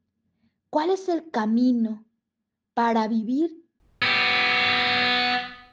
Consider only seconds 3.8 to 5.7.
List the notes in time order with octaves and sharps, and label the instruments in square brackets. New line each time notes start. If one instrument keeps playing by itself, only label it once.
[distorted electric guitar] B3 G4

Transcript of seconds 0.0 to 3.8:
¿Cuál es el camino para vivir